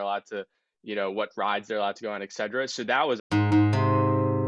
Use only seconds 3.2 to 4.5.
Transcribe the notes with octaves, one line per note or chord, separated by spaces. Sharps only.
G#2
G#2
C3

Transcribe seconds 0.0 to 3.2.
allowed to, you know, what rides they're allowed to go on, etc. So that was